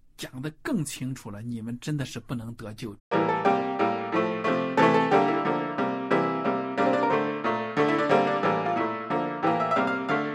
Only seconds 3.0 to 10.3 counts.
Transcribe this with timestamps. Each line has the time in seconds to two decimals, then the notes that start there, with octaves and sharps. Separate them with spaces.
3.11 A2 E3 G3 A#3 A#4
3.29 A4
3.45 C3 G3 A#3 G4
3.79 A2 G3 A#3
4.12 A2 F3 A3
4.44 C3 F3 A3
4.77 C3 E3 A3 A4
4.94 A4
5.11 D3 G3 A#3 G4
5.28 E4
5.45 D3 F3 A#3
5.78 C3 G3 A#3
6.11 C3 E3 G3 A#3 E4
6.44 C3 G3 A#3
6.78 C3 G3 A#3 D4
6.86 C4
6.93 D4
7.03 A#4
7.10 D3 A3 C5
7.44 A#2 A3
7.77 D3 A3
7.88 E4
7.98 D4
8.09 D3 G3 A#3 C4
8.27 D4
8.43 A2 E3 G3 A#3
8.66 F4
8.76 A#2 A3 E4
9.10 D3 F3 A#3
9.43 A2 E3 A#3 G4
9.60 E5
9.71 E5
9.76 C3 G3 A#3 F5
9.87 F5
10.09 D3 A3 F5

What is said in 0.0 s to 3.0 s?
讲的更清楚了，你们真的是不能得救。